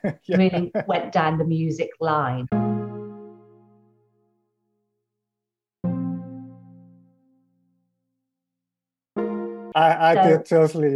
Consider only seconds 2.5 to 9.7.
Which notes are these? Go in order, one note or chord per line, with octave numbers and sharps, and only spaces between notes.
A#2 G#3 F4 G#4
A#2 F3 C4
G#3 F4 A#4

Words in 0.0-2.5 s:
yeah. really went down the music line.